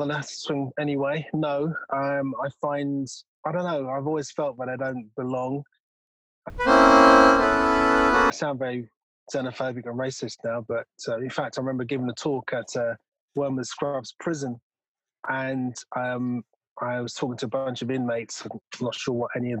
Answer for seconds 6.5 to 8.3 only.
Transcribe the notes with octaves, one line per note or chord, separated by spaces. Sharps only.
B4
A#3 C4 C#4 E4 C5
B3 C#4 E4 A4 B4
A#3 C#4 F#4 A4